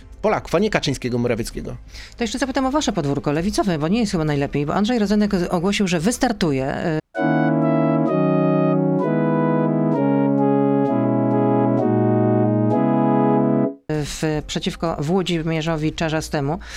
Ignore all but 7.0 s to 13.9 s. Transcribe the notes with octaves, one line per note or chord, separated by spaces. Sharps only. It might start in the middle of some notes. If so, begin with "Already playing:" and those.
D#3 A#3 C#4 E4 F#5
E5
D#3 F#3 C#4 D#5
D#3 G#3 B3 E4 B4
C#3 G#3 C#4 A#4
G#4
B2 G#3 C#4 E4
G#4
A#2 G#3 D#4 F#4
C#3 G#3 B3 E4 G#4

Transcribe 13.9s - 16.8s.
w, przeciwko Włodzimierzowi Czarzastemu